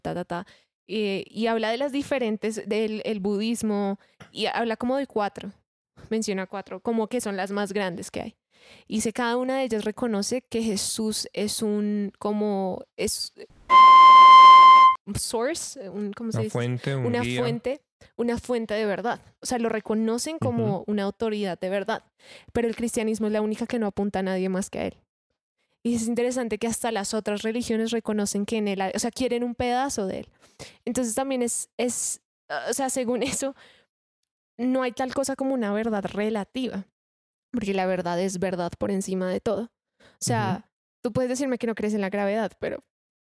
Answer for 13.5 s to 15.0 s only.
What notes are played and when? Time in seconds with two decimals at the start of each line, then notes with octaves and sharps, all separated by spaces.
13.72 C6